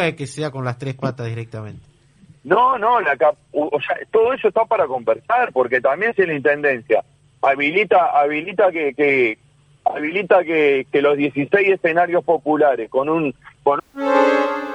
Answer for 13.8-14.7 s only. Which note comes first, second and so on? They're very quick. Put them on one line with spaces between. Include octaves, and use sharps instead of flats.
C#4 A4 C5 D4 G#4